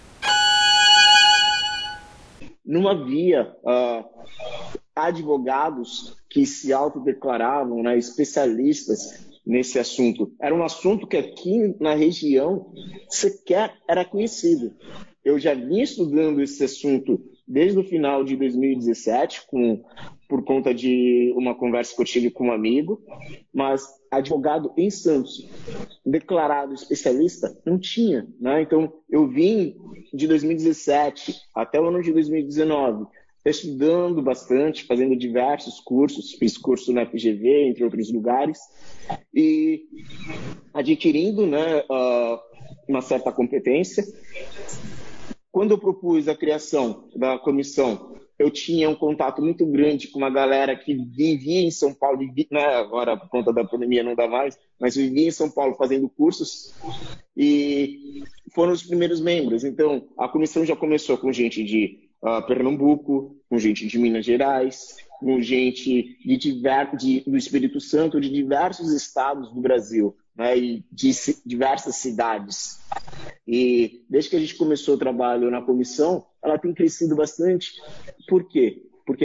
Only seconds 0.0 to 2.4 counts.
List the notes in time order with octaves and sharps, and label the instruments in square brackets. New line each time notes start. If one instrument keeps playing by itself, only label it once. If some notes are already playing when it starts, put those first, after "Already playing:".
[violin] G#5 F#6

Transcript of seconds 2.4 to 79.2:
não havia uh, advogados que se autodeclaravam né, especialistas nesse assunto. Era um assunto que aqui na região sequer era conhecido. Eu já vinha estudando esse assunto desde o final de 2017, com, por conta de uma conversa que eu tive com um amigo, mas advogado em Santos, declarado especialista, não tinha. Né? Então, eu vim de 2017 até o ano de 2019 estudando bastante, fazendo diversos cursos, fiz curso na FGV, entre outros lugares, e adquirindo né, uma certa competência. Quando eu propus a criação da comissão, eu tinha um contato muito grande com uma galera que vivia em São Paulo, vivia, né, agora por conta da pandemia não dá mais, mas vivia em São Paulo fazendo cursos e foram os primeiros membros. Então, a comissão já começou com gente de uh, Pernambuco, com gente de Minas Gerais, com gente de diver, de, do Espírito Santo, de diversos estados do Brasil, né, e de diversas cidades. E desde que a gente começou o trabalho na comissão, ela tem crescido bastante. Por quê? Porque